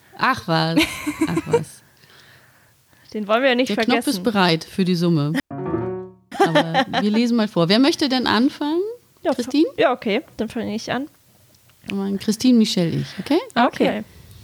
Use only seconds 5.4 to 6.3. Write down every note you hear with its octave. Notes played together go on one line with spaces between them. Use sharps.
C#3
F#3
E2
A#2
F#3